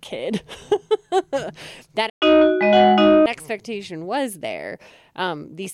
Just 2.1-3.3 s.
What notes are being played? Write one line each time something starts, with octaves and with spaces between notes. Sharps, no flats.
D#4 F#4 D#5
F#4
G#3 D#5
F#4 F#5
G#3
D#4 F#4 D#5